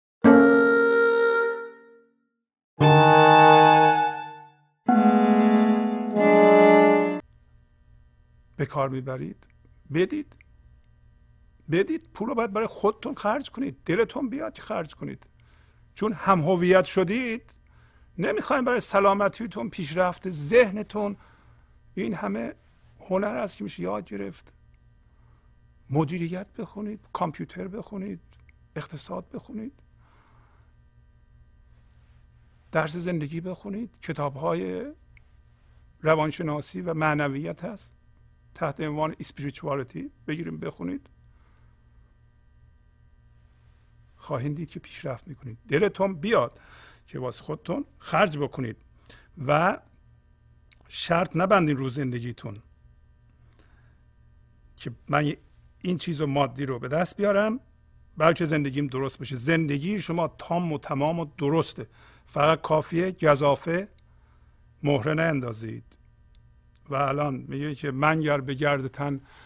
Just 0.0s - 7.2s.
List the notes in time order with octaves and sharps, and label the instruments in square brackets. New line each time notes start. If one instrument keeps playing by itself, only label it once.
[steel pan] A#3 C#4 A4 [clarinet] A#4
[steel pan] D3 [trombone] D#3 [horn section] A#4 F#5 G#5 [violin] A5
[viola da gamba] G#3 A3 [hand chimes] B3 F#5
[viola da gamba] F3 F#3 D4 [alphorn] G#3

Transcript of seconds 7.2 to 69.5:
به کار می‌برید بدید. بدید. پول رو باید برای خودتون خرج کنید. دلتون بیاد که خرج کنید. چون هم هویت شدید نمی‌خوایم برای سلامتیتون پیشرفت ذهنتون این همه هنر است که میشه یاد گرفت. مدیریت بخونید کامپیوتر بخونید اقتصاد بخونید. درس زندگی بخونید. کتاب های روانشناسی و معنویت هست. تحت عنوان اسپریچوالتی بگیریم بخونید. خواهید دید که پیشرفت می‌کنید. دلتون بیاد که واسه خودتون خرج بکنید و شرط نبندین رو زندگیتون. که من این چیز مادی رو به دست بیارم. بلکه زندگیم درست بشه. زندگی شما تام و تمام و درسته. فقط کافیه گذافه مهره نندازید. و الان میگه که منگر به گرد تن